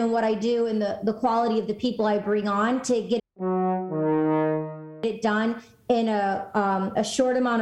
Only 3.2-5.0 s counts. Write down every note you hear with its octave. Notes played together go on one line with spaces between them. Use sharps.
F#3
D#3